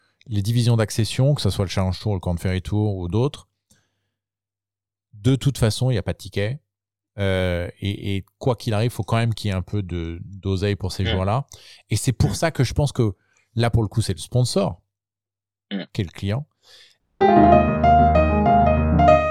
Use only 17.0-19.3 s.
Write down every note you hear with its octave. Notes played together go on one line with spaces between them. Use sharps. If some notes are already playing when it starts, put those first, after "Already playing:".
G#3 G4
F4
D#2 D#4
F4
D#2 D#5
D#2
D#2 F5
D#2
D#3 D#5
G#3
D#2 F5
D#2
D#5
D#2
D3
F5
D#5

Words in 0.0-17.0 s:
les divisions d'accession, que ce soit le Challenge Tour, le Corn Ferry Tour ou d'autres, de toute façon, il n'y a pas de ticket. Euh, et, et, quoi qu'il arrive, il faut quand même qu'il y ait un peu de d'oseille pour ces mm. joueurs-là. Et c'est pour mm. ça que je pense que là, pour le coup, c'est le sponsor qui est le client.